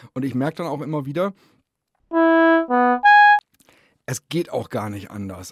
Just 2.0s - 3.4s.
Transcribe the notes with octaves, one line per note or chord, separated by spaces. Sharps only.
E4
B3
G#5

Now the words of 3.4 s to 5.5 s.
es geht auch gar nicht anders.